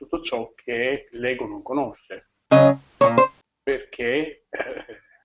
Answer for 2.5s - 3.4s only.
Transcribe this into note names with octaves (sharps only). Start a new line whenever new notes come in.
C#3 F#3 C#4 D#5
A#2 F#3 A#3 C#5
C5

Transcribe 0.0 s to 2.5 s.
tutto ciò che l'ego non conosce,